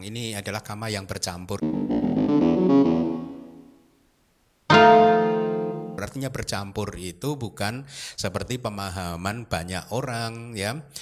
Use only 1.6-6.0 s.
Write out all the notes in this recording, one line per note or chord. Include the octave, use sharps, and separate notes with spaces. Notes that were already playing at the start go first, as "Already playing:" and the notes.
D#2
G1
A#1
E1
G#1
D3
E2
F#3
C#3
E2
D#3 F3 A3 D#4 F4 F5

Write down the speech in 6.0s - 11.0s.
Artinya bercampur itu bukan seperti pemahaman banyak orang ya.